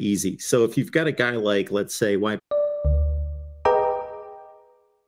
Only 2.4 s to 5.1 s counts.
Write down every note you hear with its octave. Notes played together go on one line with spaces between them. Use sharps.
D5
D2
G#4 B4 D#5 G5 A#5 D6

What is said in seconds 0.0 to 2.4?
easy. So if you've got a guy like, let's say, wide